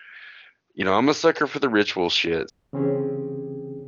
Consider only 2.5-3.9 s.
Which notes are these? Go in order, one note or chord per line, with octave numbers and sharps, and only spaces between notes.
C#3 E3 C4 C#4 G4 G#4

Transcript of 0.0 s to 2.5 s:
you know, I'm a sucker for the ritual shit.